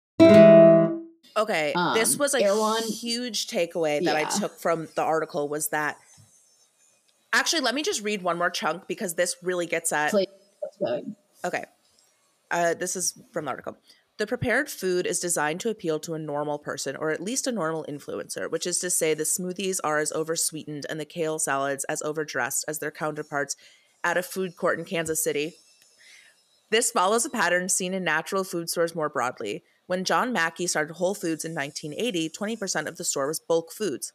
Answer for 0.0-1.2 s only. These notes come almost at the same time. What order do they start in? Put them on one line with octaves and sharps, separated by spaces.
E4 G3 G#3 E3